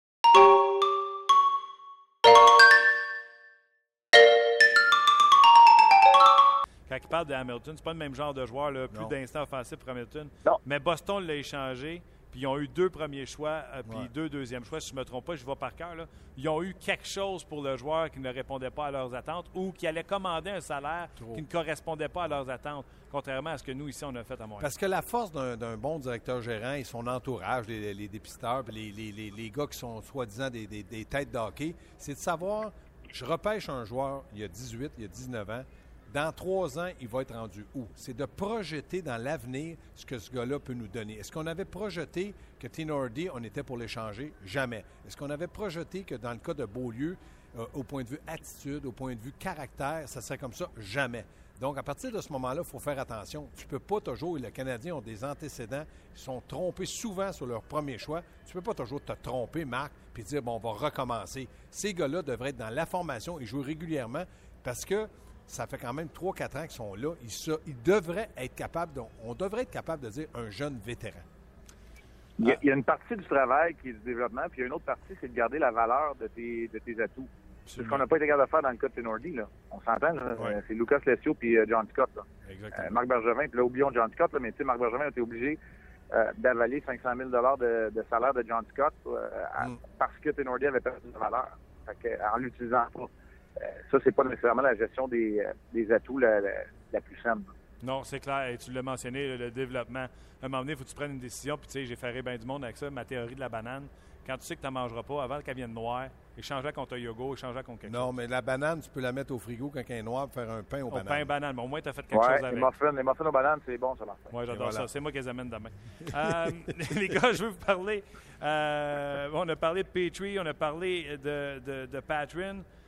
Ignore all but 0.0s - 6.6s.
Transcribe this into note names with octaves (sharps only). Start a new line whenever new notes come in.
A#5
G4 C#5 G5 C#6
D6
C#6
A#4 D5 F5 A#5
C#6
C#6
G6
A6
A#4 D5 F5 A#6
A6
F6
D6
D6
D6
C#6
A#5
A#5
A5
A5
G5
C#5 G5 A5
C#6
E6
D6
C#6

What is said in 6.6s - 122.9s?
Quand il parle de Hamilton, c'est pas le même genre de joueur, là, plus d'instants offensifs pour Hamilton. Non. Mais Boston l'a échangé, puis ils ont eu deux premiers choix, euh, puis Ouais. deux deuxièmes choix, si je ne me trompe pas, je vais par cœur. là. Ils ont eu quelque chose pour le joueur qui ne répondait pas à leurs attentes ou qui allait commander un salaire Trop. qui ne correspondait pas à leurs attentes, contrairement à ce que nous, ici, on a fait à Montréal. Parce que la force d'un bon directeur gérant et son entourage, les, les dépisteurs, les, les- les- les gars qui sont soi-disant des, des- des têtes de hockey, c'est de savoir je repêche un joueur, il y a 18, il y a 19 ans. Dans trois ans, il va être rendu où? C'est de projeter dans l'avenir ce que ce gars-là peut nous donner. Est-ce qu'on avait projeté que Tinordi, on était pour l'échanger? Jamais. Est-ce qu'on avait projeté que dans le cas de Beaulieu, euh, au point de vue attitude, au point de vue caractère, ça serait comme ça? Jamais. Donc, à partir de ce moment-là, il faut faire attention. Tu ne peux pas toujours, et les Canadiens ont des antécédents, ils sont trompés souvent sur leur premier choix. Tu ne peux pas toujours te tromper, Marc, puis dire, bon, on va recommencer. Ces gars-là devraient être dans la formation et jouer régulièrement parce que ça fait quand même 3-4 ans qu'ils sont là. Ils, devraient être capables, de, on devrait être capable de dire un jeune vétéran. Il y, a, une partie du travail qui est du développement, puis il y a une autre partie, c'est de garder la valeur de tes, de tes atouts. C'est ce qu'on n'a pas été capable de faire dans le cas de Tenordi. Là. On s'entend, c'est Lucas Lessio puis euh, John Scott. Là. Euh, Marc Bergevin, puis là, oublions John Scott, là, mais tu sais, Marc Bergevin a été obligé euh, d'avaler 500 000 de, de, salaire de John Scott mm. parce que Tenordi avait perdu de valeur. Fait que, en l'utilisant pas. Ça, c'est pas nécessairement la gestion des, des atouts la, la, plus simple. Non, c'est clair. Et tu l'as mentionné, le, développement. À un moment donné, il faut que tu prennes une décision. Puis, tu sais, j'ai fait bien du monde avec ça, ma théorie de la banane. Quand tu sais que tu n'en mangeras pas, avant qu'elle vienne noire, échange-la contre un yogourt, échange-la contre quelque chose. Non, mais la banane, tu peux la mettre au frigo quand elle est noire pour faire un pain au, au pain banane. Mais au moins, tu as fait quelque chose avec. Les muffins, les muffins aux bananes, c'est bon, ça, Oui, j'adore ça. C'est moi qui les amène demain. euh, les gars, je veux vous parler. Euh, on a parlé de Petrie, on a parlé de, de, de Patrin.